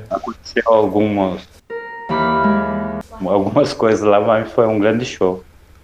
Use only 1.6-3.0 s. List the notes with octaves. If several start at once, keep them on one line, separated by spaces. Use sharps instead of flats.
A#4
D#2 E3 G4 B5 D6 F6
G#3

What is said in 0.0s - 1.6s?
Aconteceu algumas,